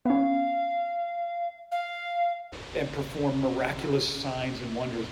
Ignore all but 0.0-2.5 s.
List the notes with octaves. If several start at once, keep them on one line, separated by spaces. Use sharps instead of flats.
B3 C#4 F5
F5